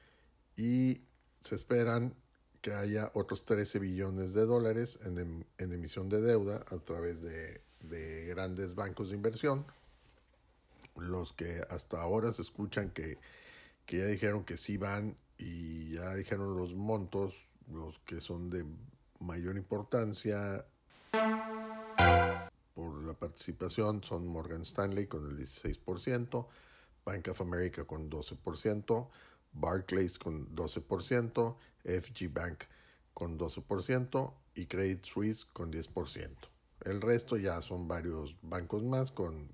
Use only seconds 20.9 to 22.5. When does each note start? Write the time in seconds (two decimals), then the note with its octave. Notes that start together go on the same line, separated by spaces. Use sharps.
21.14 A3
21.98 F2 B4 F5 G5